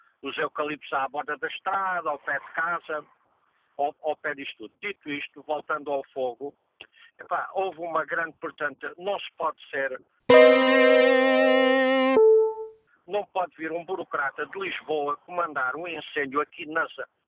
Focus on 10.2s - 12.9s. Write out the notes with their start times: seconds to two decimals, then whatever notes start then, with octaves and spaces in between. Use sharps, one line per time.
10.30 C4 B4 D#5
12.17 A4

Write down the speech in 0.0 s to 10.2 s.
os eucaliptos à borda da estrada, ao pé de casa, ao, ao pé disto tudo. Dito isto, voltando ao fogo, epá, houve uma grande, portanto, não se pode ser,